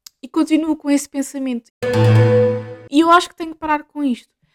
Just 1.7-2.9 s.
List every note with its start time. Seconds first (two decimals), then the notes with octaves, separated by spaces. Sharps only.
1.83 B3
1.93 A2
2.04 A2
2.15 B3